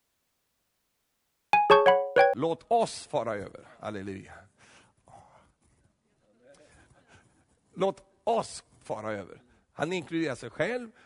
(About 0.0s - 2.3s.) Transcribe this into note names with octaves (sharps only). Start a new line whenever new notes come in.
G#5
G#4 C#5 A5 C#6 G6
C#5 F#5 B5
B4 C#5 G5 G#6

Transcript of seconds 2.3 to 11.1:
Låt oss fara över. Halleluja. Låt oss fara över. Han inkluderar sig själv